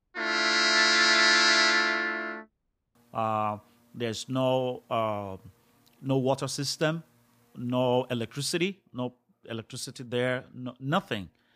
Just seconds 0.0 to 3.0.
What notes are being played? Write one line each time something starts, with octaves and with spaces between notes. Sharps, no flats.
A3 D4 E4 F4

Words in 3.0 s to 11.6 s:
Uh, there's no uh, no water system, no electricity, no electricity there, no, nothing.